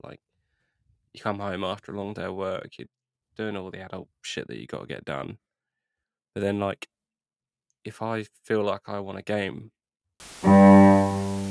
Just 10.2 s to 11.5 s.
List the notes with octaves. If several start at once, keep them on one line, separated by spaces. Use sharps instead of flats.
G2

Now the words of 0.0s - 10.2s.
Like you come home after a long day of work, you're doing all the adult shit that you got to get done. But then, like, if I feel like I want a game,